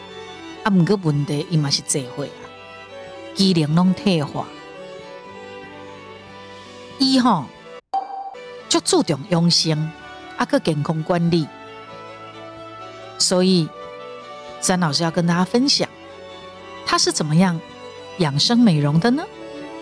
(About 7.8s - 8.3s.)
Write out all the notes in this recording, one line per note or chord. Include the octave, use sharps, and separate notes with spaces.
G5